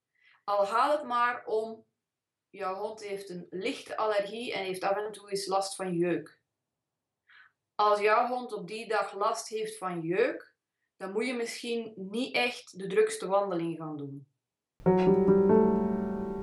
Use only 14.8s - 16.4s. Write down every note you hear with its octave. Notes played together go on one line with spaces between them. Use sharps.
F#3
G3
G3
A3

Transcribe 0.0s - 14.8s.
Al gaat het maar om jouw hond heeft een lichte allergie en heeft af en toe eens last van jeuk. Als jouw hond op die dag last heeft van jeuk, dan moet je misschien niet echt de drukste wandeling gaan doen.